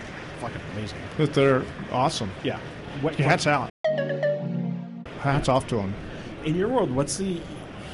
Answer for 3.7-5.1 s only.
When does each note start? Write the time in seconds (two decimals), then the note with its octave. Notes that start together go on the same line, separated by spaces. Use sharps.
3.84 D3 G3 A#3 C#4 F#4 D#5
3.98 C#5
4.09 C#5
4.23 D5
4.35 C#3 F3 A#3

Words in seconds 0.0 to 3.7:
fucking amazing. but they're awesome. Yeah. What, Hats out.